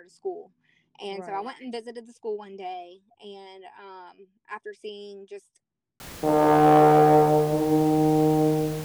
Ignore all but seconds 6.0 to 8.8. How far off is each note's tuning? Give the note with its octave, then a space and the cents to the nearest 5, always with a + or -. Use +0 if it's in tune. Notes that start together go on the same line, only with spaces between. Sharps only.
D#3 -45
D#3 -10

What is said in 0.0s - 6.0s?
to school? And so I went and visited the school one day. And um, after seeing just